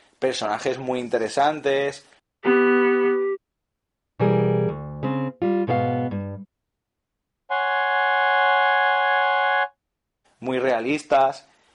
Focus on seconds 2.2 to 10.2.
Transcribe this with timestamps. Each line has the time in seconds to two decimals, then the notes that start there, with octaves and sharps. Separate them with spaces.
2.44 B3 G4
4.19 B2 E3 G3 G#4 A#4
4.69 D2
5.03 C#3 C4
5.42 G3 F4
5.67 G#2 B2 B3 A4 F5
6.11 G2
7.50 C#5 F#5 G#5 C6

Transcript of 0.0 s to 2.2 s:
personajes muy interesantes,